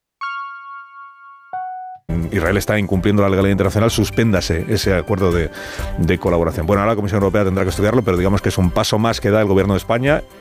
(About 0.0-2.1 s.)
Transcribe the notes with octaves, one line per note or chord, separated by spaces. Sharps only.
C#6 F6
F#5